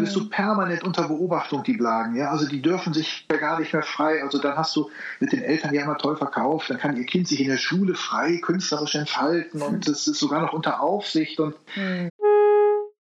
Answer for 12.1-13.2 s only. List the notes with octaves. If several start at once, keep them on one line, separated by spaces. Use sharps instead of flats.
G#4